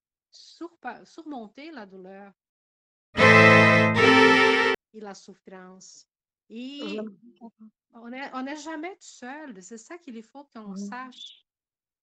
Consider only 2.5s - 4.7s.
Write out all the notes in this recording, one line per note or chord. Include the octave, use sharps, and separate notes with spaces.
A2 E3 A4 C5 D#5 E5
C4 G4 A4 A#4